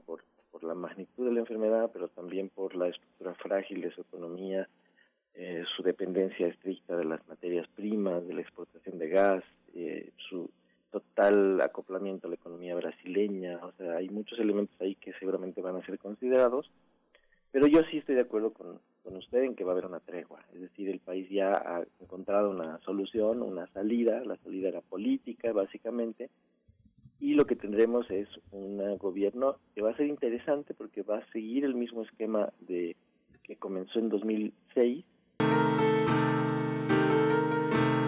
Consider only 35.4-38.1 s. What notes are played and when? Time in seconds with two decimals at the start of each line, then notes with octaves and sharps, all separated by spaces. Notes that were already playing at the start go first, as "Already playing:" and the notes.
Already playing: C3 D#3 A3
35.51 A#4
35.78 A4
36.07 C3 D#3 A3
36.89 C3 D#3 A3 G4
37.10 A4
37.30 A#4
37.51 A#4
37.71 C3 D#3 A3